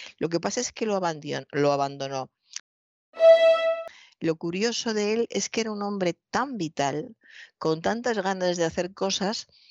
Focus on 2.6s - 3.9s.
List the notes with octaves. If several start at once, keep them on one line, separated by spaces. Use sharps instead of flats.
E5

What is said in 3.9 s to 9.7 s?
Lo curioso de él es que era un hombre tan vital, con tantas ganas de hacer cosas,